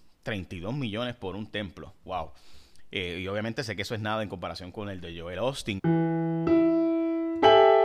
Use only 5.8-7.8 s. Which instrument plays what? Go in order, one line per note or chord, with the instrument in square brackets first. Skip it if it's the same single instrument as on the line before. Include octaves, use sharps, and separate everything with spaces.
[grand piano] E3
E4
G4 A4 E5 G5 G#5 F#7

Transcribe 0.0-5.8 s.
32 millones por un templo, wow. Eh, y obviamente sé que eso es nada en comparación con el de Joel Austin